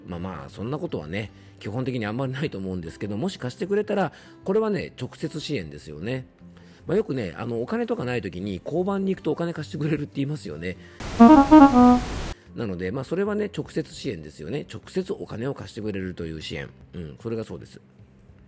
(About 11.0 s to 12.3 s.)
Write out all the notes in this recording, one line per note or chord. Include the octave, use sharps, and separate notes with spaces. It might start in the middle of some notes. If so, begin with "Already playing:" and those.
A#3
D#4
C#4
D#4
C#4
B3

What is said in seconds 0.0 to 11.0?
まあまあ、そんなことはね、基本的にあんまりないと思うんですけど、もし貸してくれたら、これはね、直接支援ですよね。まあ、よくね、あの、お金とかない時に交番に行くとお金貸してくれるって言いますよね。